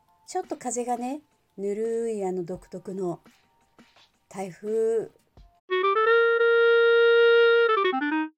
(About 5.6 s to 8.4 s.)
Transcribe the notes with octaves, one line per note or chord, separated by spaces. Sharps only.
F#4
G4
A4
A#4
A#4
A4
G4
F#4
C4
D4
D#4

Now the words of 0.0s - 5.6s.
ちょっと風がねぬるいあの独特の台風